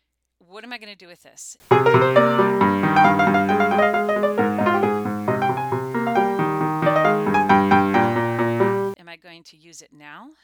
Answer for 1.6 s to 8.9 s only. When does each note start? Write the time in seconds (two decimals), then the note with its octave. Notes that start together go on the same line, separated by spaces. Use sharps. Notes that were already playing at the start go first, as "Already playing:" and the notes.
1.71 C3 G#4
1.86 A#4
1.94 C3
2.01 C5
2.16 A#3 D5
2.39 G3
2.61 G2
2.83 D#3
2.96 G5
3.04 G2 F5
3.19 F5
3.27 G2
3.34 F5
3.49 G#3 G5
3.60 F5
3.71 G#3 G5
3.78 D#5
3.82 F5
3.93 G#3 F5
4.09 D#5
4.16 G#3
4.23 D5
4.38 G#2 A#4
4.58 G#2 D#4
4.66 F4
4.74 G4
4.83 G#2 G#4
5.05 G#2
5.28 C3 D#5
5.42 G5
5.49 C3
5.57 G#5
5.72 C3
5.94 A#3
6.07 F5
6.15 G3 G5
6.39 D#3
6.61 D#3
6.82 D#3 D5
6.96 D#5
7.04 G#3 F5
7.27 G2
7.34 G#5
7.49 G2 G5
7.71 G2 G5
7.94 A#2 G5
8.16 A#2
8.39 A#2
8.60 G3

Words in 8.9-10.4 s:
Am I going to use it now?